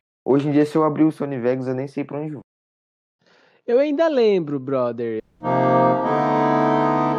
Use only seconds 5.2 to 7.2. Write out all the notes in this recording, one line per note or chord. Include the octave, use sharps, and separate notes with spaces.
C3 F3 A#3 D#4
D3 A3 B3 D#4 E4 D#5